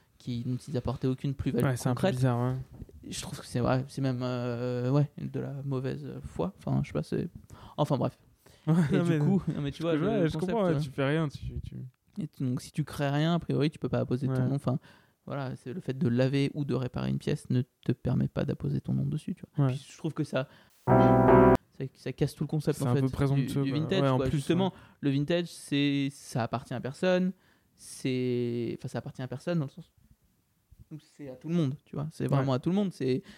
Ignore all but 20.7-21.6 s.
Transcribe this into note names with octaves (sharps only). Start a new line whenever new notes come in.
B1 B2 G3 C4 E4
B1 B2 G3 C4 E4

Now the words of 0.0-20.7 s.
qui dont ils apportaient aucune plus-value Ouais, c'est un peu bizarre. ouais. Je trouve que c'est ouais, c'est même euh, ouais de la mauvaise foi. Enfin, je sais pas. c'est- Enfin bref. Et du coup, non, mais tu vois, je concept, comprends, tu fais rien. Tu, tu- et tu- donc si tu crées rien, a priori, tu peux pas apposer ton nom. Enfin, voilà, c'est le fait de laver ou de réparer une pièce ne te permet pas d'apposer ton nom dessus. Tu vois. Ouais. Puis je trouve que ça,